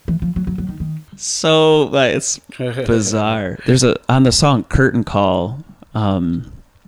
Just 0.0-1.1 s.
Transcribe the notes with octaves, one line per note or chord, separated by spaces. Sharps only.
E3
F3
F#3
F#3
F#3
D#3
D#3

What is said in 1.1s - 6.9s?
so like it's bizarre. There's a on the song Curtain Call, um,